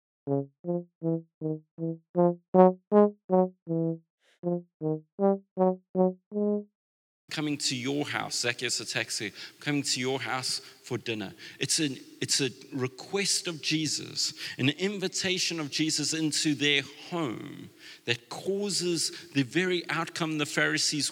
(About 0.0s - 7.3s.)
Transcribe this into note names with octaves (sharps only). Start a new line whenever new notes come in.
C#3
F3
E3
D#3
E3
F3
F#3
G#3
F#3
E3
F3
D#3
G3
F#3
F#3
G#3